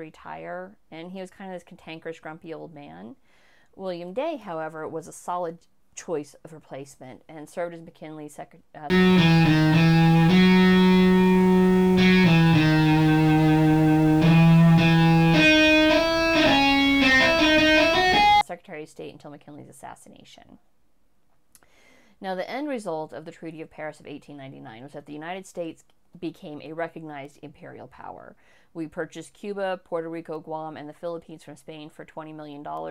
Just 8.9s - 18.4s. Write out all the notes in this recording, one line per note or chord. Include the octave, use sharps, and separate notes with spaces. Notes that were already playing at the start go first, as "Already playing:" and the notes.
Already playing: F#3
E3
D#3
E3
F#3
F#3
E3
D#3
E3
E3
D#4
E4
D#4
C#4
C4
E4
D#4
D#4
E4
F#4
G#4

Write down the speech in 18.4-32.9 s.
Secretary of State until McKinley's assassination. Now, the end result of the Treaty of Paris of 1899 was that the United States became a recognized imperial power. We purchased Cuba, Puerto Rico, Guam, and the Philippines from Spain for $20 million